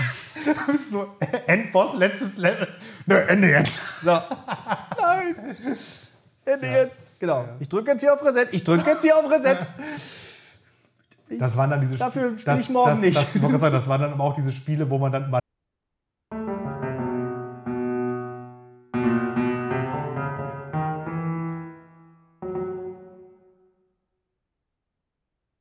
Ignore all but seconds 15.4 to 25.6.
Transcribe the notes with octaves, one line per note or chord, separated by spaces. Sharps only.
A3
G3
C#3
C3
B2
B2
B2
A#2
B2
C3
D3
C#3
C#3
D#3
E3
F#3
F#3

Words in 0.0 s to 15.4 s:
du bist so Endboss, letztes Level. Nö, Ende jetzt. So. Nein! Ende jetzt! Genau. Ich drücke jetzt hier auf Reset, ich drücke jetzt hier auf Reset. Das waren dann diese Dafür das- spiel ich morgen das, nicht. Das, ich gerade sagen, das waren dann aber auch diese Spiele, wo man dann über